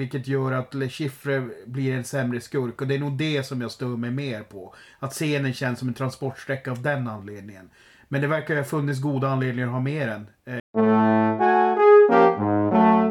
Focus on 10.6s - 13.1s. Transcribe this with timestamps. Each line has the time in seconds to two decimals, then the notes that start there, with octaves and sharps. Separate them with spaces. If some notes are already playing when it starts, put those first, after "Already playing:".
10.76 A2 A3
11.39 A3 F#4 G#5
11.77 G#4
12.09 F3 A#3 C#4 G4
12.38 G#2
12.71 F#2 F#3 A3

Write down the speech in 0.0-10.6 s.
Vilket gör att Le Chiffre blir en sämre skurk. Och det är nog det som jag stör mig mer på. Att scenen känns som en transportsträcka av den anledningen. Men det verkar ha funnits goda anledningar att ha med den.